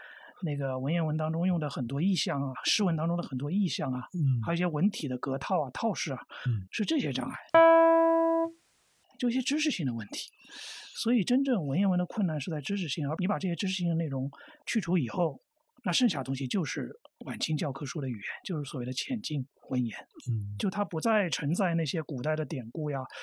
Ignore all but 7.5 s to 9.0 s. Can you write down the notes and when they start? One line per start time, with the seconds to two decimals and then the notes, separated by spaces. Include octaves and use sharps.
7.54 E4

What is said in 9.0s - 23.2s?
就一些知识性的问题。所以真正文言文的困难是在知识性，而你把这些知识性的内容去除以后，那剩下的东西就是晚清教科书的语言，就是所谓的浅近文言。嗯就它不再承载那些古代的典故呀、